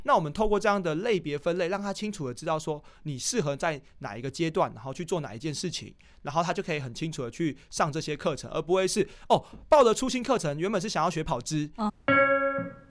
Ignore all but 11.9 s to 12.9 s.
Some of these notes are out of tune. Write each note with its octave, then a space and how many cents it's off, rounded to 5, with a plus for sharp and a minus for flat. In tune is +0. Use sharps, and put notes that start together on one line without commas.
C#4 -25 C#5 +0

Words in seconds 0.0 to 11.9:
那我们透过这样的类别分类，让他清楚的知道说你适合在哪一个阶段，然后去做哪一件事情，然后他就可以很清楚的去上这些课程，而不会是哦。报的初心课程原本是想要学跑姿，uh.